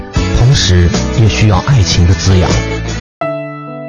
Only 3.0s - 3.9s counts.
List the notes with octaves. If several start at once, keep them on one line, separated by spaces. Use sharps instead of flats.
D3 E5
B3